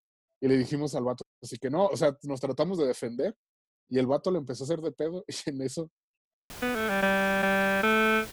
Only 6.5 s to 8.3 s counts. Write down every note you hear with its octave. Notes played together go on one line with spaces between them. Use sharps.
B3
A3
G3
G3
G3
A3